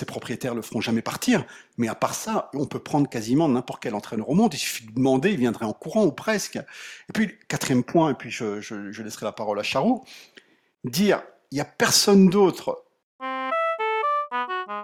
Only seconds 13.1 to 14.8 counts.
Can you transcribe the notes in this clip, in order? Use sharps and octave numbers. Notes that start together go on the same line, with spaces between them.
C4
E5
A4
D5
B3
F#4
G#3